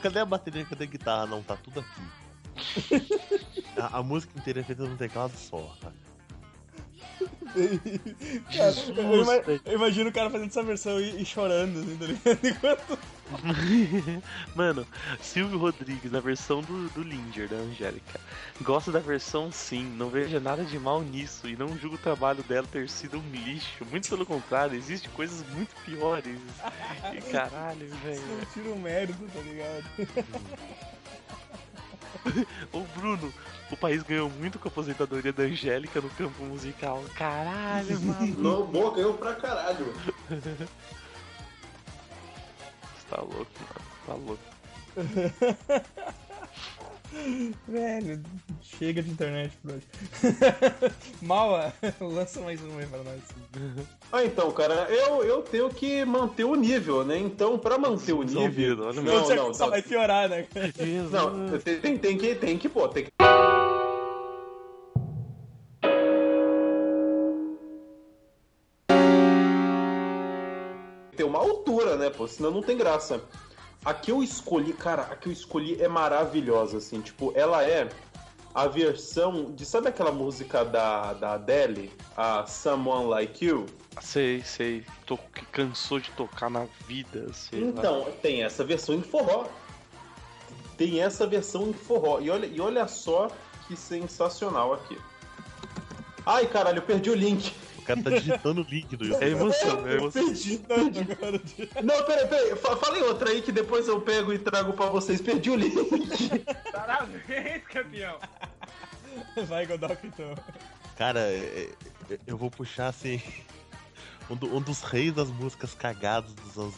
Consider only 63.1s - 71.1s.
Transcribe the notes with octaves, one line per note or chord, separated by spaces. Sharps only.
F#4 G4 B4 D#5 F#5
D#4 G#4 B4 C#5 D#5
F#3 C#4 G4 F5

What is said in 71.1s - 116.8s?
ter uma altura, né, pô? Senão não tem graça. A que eu escolhi, cara, a que eu escolhi é maravilhosa, assim. Tipo, ela é a versão de. Sabe aquela música da, da Adele? A Someone Like You? Sei, sei. Tô, que cansou de tocar na vida, sei lá. Então, tem essa versão em forró. Tem essa versão em forró. E olha, e olha só que sensacional aqui. Ai, caralho, eu perdi o link. O cara tá digitando o link do É YouTube. emoção, é emoção. Perdi, perdi. Agora Não, peraí, peraí. Fa- Fala em outra aí que depois eu pego e trago pra vocês. Perdi o link. Parabéns, campeão! Vai, Godoka, então. Cara, é- é- eu vou puxar assim. Um, do- um dos reis das músicas cagadas dos anos